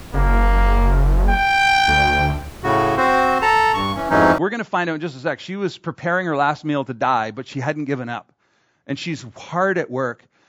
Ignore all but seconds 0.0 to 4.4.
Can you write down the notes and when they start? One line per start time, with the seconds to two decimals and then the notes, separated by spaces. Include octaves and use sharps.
0.14 F#1 A#3
1.29 G5
1.88 D2
2.63 A2 C#3 F#4
2.97 C4 F#4 C5
3.42 A4 A5 A#5
3.74 G2 C#6
3.95 E3 C#4
4.10 F2 G#2 E3 F#3 C#4 D#4